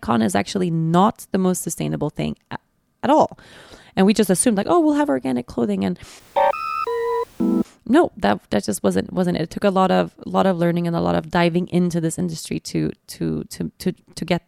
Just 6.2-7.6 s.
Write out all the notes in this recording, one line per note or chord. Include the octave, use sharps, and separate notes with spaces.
C#5 D5 G5 A5 A#5
D#6 E6
A#4 B5
G3 A3 B3 E4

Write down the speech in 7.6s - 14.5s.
no, that that just wasn't wasn't it. It took a lot of a lot of learning and a lot of diving into this industry to to to to to get